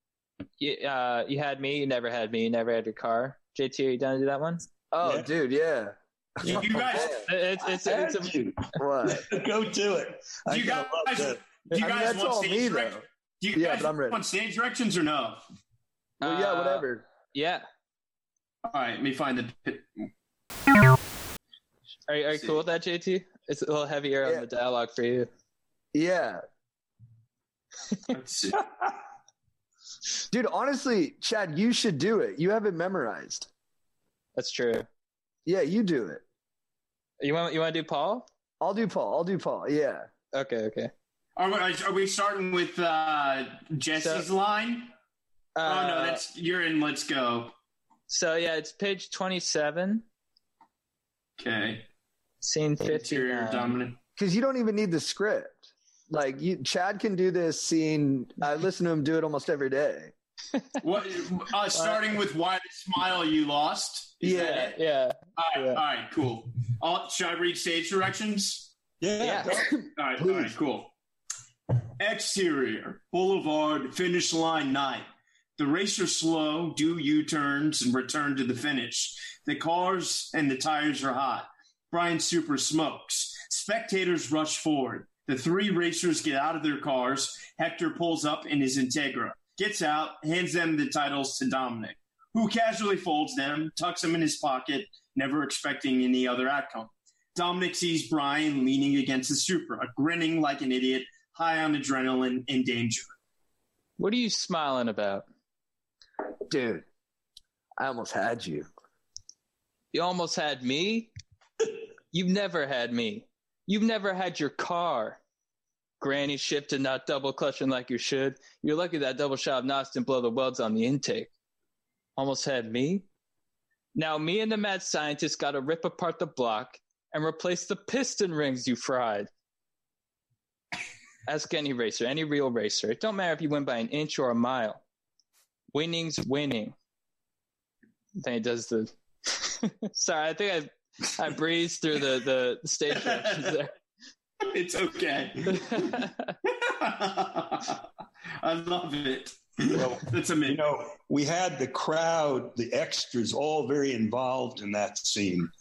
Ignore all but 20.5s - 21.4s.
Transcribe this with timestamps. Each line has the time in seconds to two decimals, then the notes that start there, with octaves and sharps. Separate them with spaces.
20.67 C#4
20.75 G#3
20.82 C3